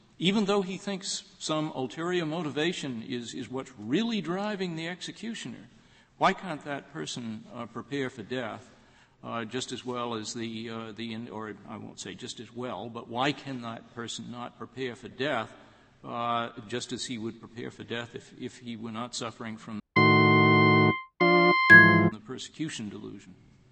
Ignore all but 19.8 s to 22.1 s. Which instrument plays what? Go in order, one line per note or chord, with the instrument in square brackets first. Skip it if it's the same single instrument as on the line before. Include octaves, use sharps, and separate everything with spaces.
[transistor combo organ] A2 D#3 F#4 [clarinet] C6
[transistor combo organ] F3 D4 F4 [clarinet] C6
[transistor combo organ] G#2 E3 F3 [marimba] G#6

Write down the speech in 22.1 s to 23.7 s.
the persecution delusion?